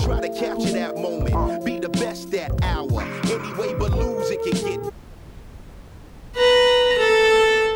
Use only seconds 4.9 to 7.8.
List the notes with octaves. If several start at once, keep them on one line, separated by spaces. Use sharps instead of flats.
B4 A#5
A4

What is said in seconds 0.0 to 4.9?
Try to capture that moment. Be the best that hour. Anyway, but lose it can get